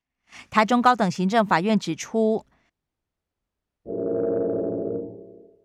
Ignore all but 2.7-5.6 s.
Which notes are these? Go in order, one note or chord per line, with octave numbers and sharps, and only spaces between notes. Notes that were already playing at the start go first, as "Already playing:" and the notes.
A#1 F#2 A2